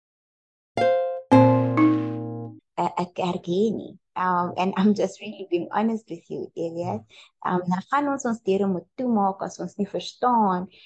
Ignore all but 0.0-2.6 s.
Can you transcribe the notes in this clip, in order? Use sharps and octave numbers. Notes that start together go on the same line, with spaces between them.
C5 F5
A#2 C4 C5
D#4